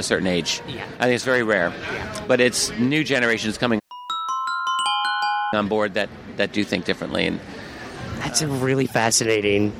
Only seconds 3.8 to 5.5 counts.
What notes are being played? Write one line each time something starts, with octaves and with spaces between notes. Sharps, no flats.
B5
E6
C6
F6
C6
F#7
G#5 G7
F#6
G#5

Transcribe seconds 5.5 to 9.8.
on board that, that do think differently. And That's a really fascinating